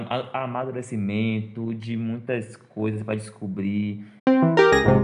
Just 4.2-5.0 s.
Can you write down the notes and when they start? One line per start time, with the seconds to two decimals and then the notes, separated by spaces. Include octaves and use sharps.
4.27 C4
4.42 E3
4.57 G4 A#4
4.72 C#2 G#4 A#6
4.83 A#1 G#2 C3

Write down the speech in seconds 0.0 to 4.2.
amadurecimento, de muitas coisas para descobrir,